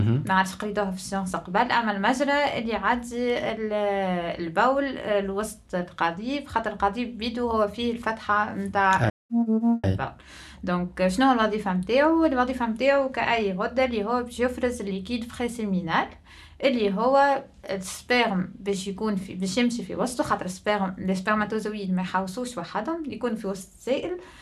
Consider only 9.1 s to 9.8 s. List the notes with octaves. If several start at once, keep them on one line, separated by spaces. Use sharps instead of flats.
A#3
A3
A#3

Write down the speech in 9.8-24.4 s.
البول. donc شنو الوظيفة نتاعو الوظيفة نتاعو كأي غدة اللي هو باش يفرز ال liquide pré-séminal اللي هو ال sperme باش يكون في باش يمشي في وسطه خاطر ال sperme ال spermatozoïdes ما يحوسوش وحدهم يكون في وسط السائل